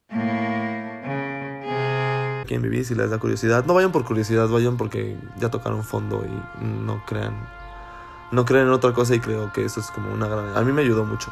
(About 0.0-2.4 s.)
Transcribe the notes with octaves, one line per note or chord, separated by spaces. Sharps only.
A2 A#3
C#3
C3 G#4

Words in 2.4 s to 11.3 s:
quieren vivir, si les da curiosidad, no vayan por curiosidad, vayan porque ya tocaron fondo y no crean, no crean en otra cosa y creo que eso es como una gran... A mí me ayudó mucho.